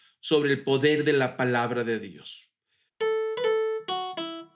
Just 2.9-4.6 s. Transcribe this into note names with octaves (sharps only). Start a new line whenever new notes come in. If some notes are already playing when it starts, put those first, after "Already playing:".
A4
B4
A4
F#4
E4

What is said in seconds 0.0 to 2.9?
sobre el poder de la palabra de Dios.